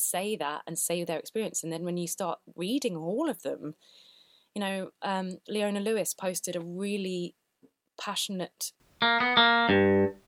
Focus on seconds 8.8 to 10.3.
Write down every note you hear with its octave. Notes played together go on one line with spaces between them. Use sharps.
A#3
B3
A#3
G2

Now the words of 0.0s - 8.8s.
say that and say their experience. And then when you start reading all of them, you know, um, Leona Lewis posted a really passionate